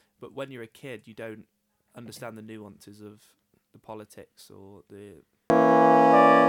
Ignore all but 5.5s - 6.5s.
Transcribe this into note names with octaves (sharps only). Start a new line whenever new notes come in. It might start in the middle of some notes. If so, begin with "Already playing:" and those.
Already playing: E3 A#3 C#4
D5